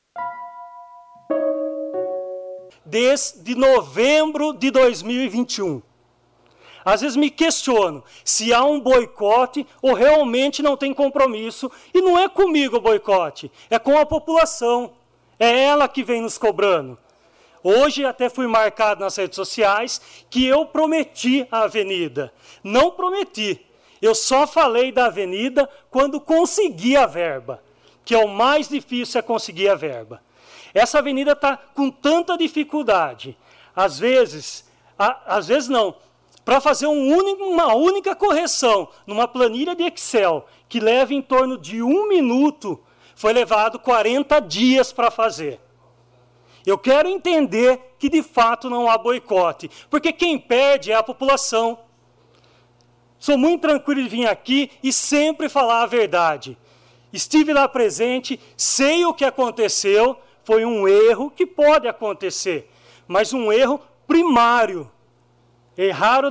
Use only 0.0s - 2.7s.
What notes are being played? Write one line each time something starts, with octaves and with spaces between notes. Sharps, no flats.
F5 B5
D#4 E4 C#5 D#5
F#4 C#5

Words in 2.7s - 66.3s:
desde novembro de 2021. Às vezes me questiono se há um boicote ou realmente não tem compromisso. E não é comigo o boicote, é com a população. É ela que vem nos cobrando. Hoje até fui marcado nas redes sociais que eu prometi a avenida. Não prometi. Eu só falei da avenida quando consegui a verba, que é o mais difícil é conseguir a verba. Essa avenida está com tanta dificuldade. Às vezes, a, às vezes não, para fazer um único, uma única correção numa planilha de Excel que leva em torno de um minuto, foi levado 40 dias para fazer. Eu quero entender que de fato não há boicote, porque quem perde é a população. Sou muito tranquilo de vir aqui e sempre falar a verdade. Estive lá presente, sei o que aconteceu, foi um erro que pode acontecer, mas um erro primário erraram